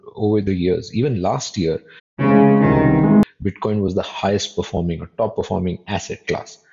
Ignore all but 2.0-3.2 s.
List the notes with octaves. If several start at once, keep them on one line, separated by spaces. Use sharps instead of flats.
C#3 E3 G#3 C4
C2 C3 D#3 E3 C4
E3 G#3